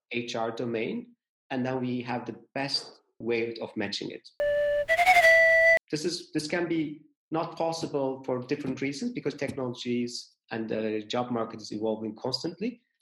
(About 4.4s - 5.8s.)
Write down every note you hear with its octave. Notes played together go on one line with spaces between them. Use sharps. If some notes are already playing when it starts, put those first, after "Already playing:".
Already playing: D5
E5
F5
F#5
F5
E5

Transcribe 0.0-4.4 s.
HR domain, and then we have the best way of matching it.